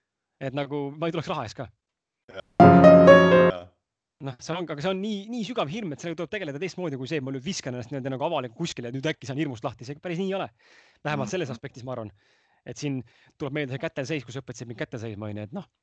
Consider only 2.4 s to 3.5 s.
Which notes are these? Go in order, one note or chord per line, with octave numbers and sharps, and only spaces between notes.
F#2 C#3 F3 F5
D#5
C#5
C5